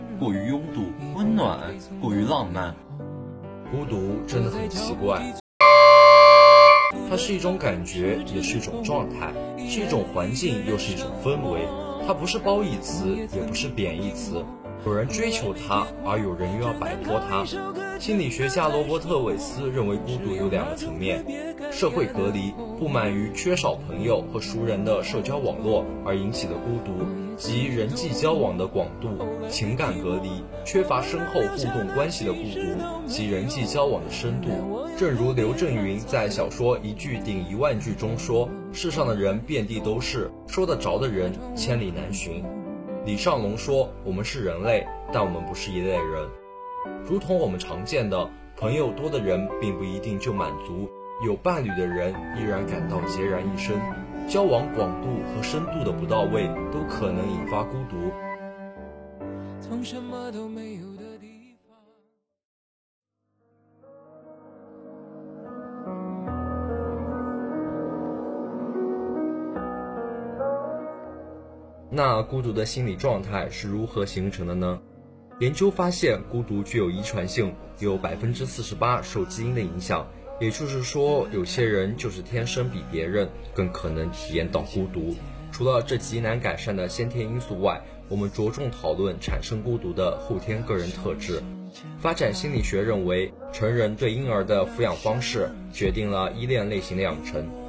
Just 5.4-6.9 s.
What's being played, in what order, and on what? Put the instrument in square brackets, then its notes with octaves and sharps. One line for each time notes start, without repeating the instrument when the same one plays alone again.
[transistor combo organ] D5 C6 C#6